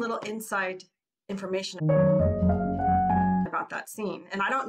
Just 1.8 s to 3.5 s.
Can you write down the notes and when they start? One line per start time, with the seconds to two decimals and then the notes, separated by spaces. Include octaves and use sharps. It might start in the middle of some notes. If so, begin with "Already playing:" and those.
Already playing: D#3
1.89 C#5
1.96 F#2
2.19 F#1 D#5
2.42 F#1
2.49 F5
2.64 C#3
2.79 F#5
2.87 F#1
3.09 F#2 G#5